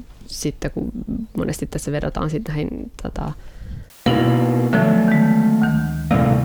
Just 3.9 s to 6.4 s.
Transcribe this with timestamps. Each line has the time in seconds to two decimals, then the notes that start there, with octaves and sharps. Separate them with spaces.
4.06 B2 A#3 D#4 E4 A#4
4.73 D3 F3 F#3 A3
5.08 D#3 G#3
5.62 D2 D#3
6.11 A2 C3 G3 A#3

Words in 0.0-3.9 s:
sitten kun monesti tässä vedotaan sitten näihin tota,